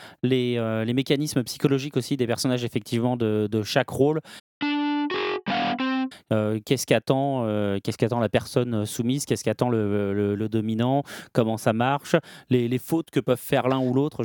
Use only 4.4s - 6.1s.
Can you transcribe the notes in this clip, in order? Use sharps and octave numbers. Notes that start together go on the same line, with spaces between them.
D4
F#4 G#4
G3 B3 D4 F5 F#5
C4